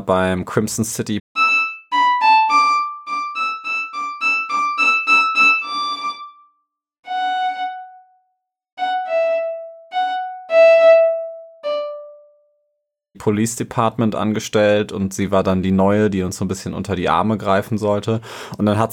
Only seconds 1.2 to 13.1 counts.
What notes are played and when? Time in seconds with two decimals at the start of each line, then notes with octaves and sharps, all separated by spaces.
1.36 E6
1.92 B5
2.21 A5
2.50 D6
3.07 D6
3.35 E6
3.64 E6
3.93 D6
4.21 E6
4.50 D6
4.78 E6
5.07 E6
5.35 E6
5.64 D6
7.07 F#5
8.78 F#5
9.07 E5
9.92 F#5
10.51 E5
11.64 D5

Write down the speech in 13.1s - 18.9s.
Police Department angestellt und sie war dann die neue, die uns so ein bisschen unter die Arme greifen sollte. Und dann hat